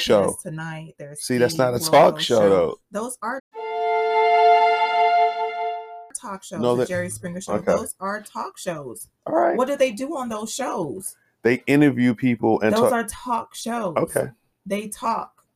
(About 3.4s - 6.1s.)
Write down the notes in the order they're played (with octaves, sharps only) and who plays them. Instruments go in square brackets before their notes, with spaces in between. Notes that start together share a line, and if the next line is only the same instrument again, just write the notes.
[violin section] A4 F5